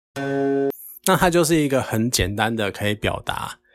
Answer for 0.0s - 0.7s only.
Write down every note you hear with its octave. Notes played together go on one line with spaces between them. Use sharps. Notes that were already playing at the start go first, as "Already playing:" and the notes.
C#3